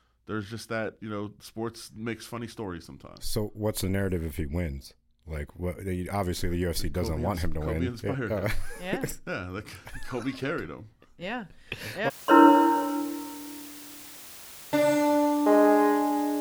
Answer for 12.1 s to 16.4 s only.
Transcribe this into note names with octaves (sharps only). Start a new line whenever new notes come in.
D4 E4 A#4 B4 C#5 C6
D4
G#3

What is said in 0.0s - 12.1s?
there's just that you know sports makes funny stories sometimes. So what's the narrative if he wins? Like what? They, obviously, the UFC doesn't Kobe want him to Kobe win. Inspired uh, yeah, yeah, like Kobe carried him. Yeah. yeah.